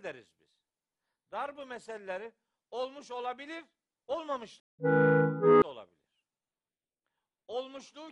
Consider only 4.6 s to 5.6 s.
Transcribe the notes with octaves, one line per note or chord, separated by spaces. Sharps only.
D#3 G#3 C#4 E4 B4
E3 B3 D#4 G#4